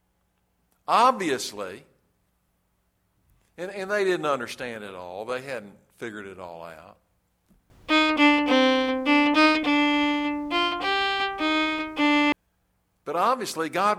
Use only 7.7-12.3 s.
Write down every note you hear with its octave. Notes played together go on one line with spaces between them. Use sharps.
D#4
D4
C4
D4
D#4
D4
F4
G4
D#4
D4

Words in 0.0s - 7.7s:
Obviously, and, and they didn't understand it all, they hadn't figured it all out.